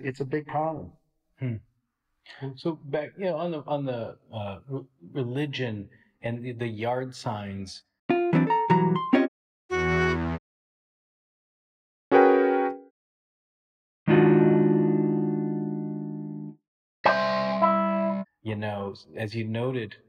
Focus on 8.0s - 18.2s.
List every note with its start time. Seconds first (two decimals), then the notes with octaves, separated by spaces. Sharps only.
8.10 F4
8.33 E3 F#3 C4 D4
8.47 A4 A#5
8.70 B1 E3 F#3 G3 F#4 A#5
8.96 C6
9.13 C4 C#4 F4 G4 C#5 D#5
9.70 E2 F#4
12.11 C#4 F#4 G#4 A#4 B4 G5
14.07 D#3 G#3 D4 D#4 F4 F#4
17.05 G3 C5 E5 G#5
17.62 E4